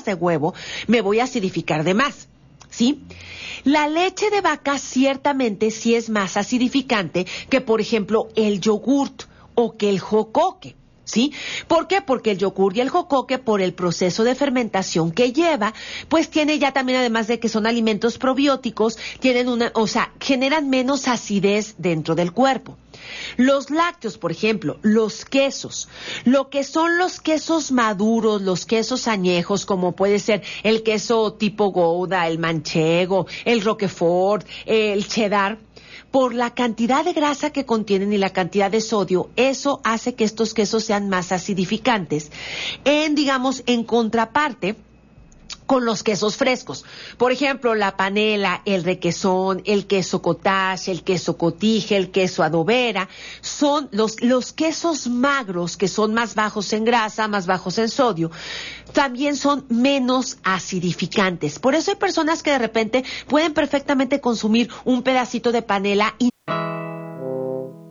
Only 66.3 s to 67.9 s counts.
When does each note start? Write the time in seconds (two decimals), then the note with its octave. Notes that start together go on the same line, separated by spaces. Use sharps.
66.48 E3 G#3 E5
67.18 C3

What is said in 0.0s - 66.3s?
de huevo, me voy a acidificar de más. ¿Sí? La leche de vaca ciertamente sí es más acidificante que, por ejemplo, el yogurt o que el jocoque. ¿sí? ¿Por qué? Porque el yogur y el jocoque, por el proceso de fermentación que lleva, pues tiene ya también, además de que son alimentos probióticos, tienen una, o sea, generan menos acidez dentro del cuerpo. Los lácteos, por ejemplo, los quesos, lo que son los quesos maduros, los quesos añejos, como puede ser el queso tipo Gouda, el manchego, el roquefort, el cheddar, por la cantidad de grasa que contienen y la cantidad de sodio, eso hace que estos quesos sean más acidificantes. En, digamos, en contraparte, con los quesos frescos. Por ejemplo, la panela, el requesón, el queso cottage, el queso cotije, el queso adobera, son los, los quesos magros que son más bajos en grasa, más bajos en sodio, también son menos acidificantes. Por eso hay personas que de repente pueden perfectamente consumir un pedacito de panela y